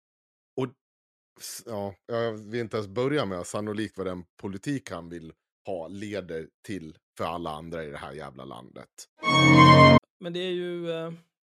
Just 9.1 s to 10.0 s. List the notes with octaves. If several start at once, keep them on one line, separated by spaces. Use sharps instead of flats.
F#2 C#3 F3 A#3 D#4 C#6
C6